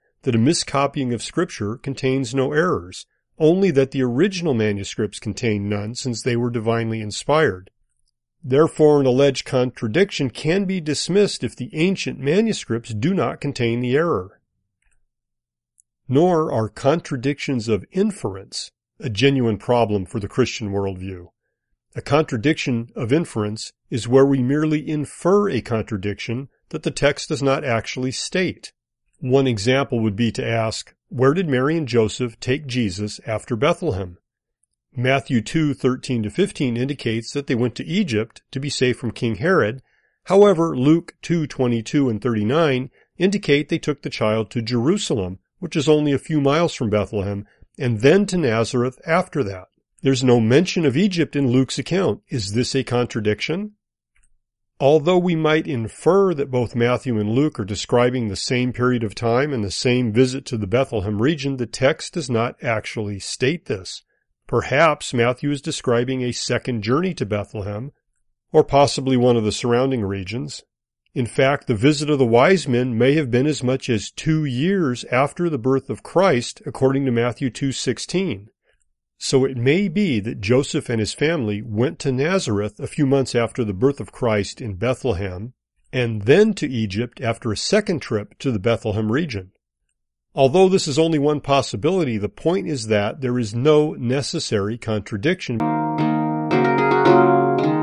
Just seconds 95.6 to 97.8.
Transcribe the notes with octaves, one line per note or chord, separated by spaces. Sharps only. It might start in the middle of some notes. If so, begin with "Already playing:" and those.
Already playing: D#3 F#3 A#3 C5
D#3 A#3
C#3 F#3 A#3 C5
A#4
G#4
F#4
C#3 F#3 A#3 F4
G#3
D#3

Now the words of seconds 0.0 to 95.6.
that a miscopying of scripture contains no errors, only that the original manuscripts contain none since they were divinely inspired. Therefore, an alleged contradiction can be dismissed if the ancient manuscripts do not contain the error nor are contradictions of inference a genuine problem for the Christian worldview. A contradiction of inference is where we merely infer a contradiction that the text does not actually state. One example would be to ask, where did Mary and Joseph take Jesus after Bethlehem? Matthew 2:13 to 15 indicates that they went to Egypt to be safe from King Herod. However, Luke 2:22 and 39 indicate they took the child to Jerusalem which is only a few miles from Bethlehem, and then to Nazareth after that. There's no mention of Egypt in Luke's account. Is this a contradiction? Although we might infer that both Matthew and Luke are describing the same period of time and the same visit to the Bethlehem region, the text does not actually state this. Perhaps Matthew is describing a second journey to Bethlehem, or possibly one of the surrounding regions, in fact, the visit of the wise men may have been as much as two years after the birth of Christ, according to Matthew 2.16. So it may be that Joseph and his family went to Nazareth a few months after the birth of Christ in Bethlehem, and then to Egypt after a second trip to the Bethlehem region. Although this is only one possibility, the point is that there is no necessary contradiction